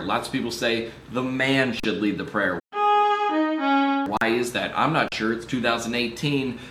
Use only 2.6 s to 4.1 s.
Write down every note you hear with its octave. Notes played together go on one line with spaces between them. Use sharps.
G#4
D#4
C#4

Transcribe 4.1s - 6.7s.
Why is that? I'm not sure. It's 2018.